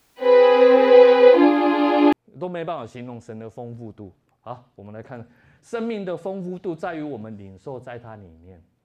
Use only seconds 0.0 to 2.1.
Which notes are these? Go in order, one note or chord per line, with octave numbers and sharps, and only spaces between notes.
C4 G#4 B4
B4
D4 F4 G#4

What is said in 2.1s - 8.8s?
都没办法形容神的丰富度。”好，我们来看生命的丰富度，在于我们领受在它里面。